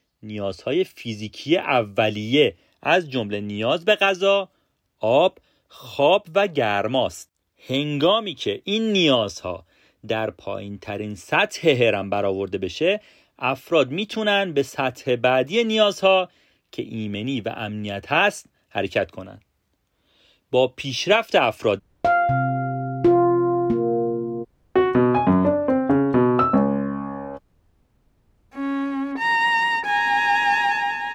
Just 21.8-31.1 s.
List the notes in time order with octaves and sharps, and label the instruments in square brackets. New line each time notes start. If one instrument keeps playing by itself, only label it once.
[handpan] F5
C3
F4
A#3
[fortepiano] F#4
B2
G#5
F#2
D4
C4
C#3
B2
E6
C#2
[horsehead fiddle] C#4
A#5
G#5 A#5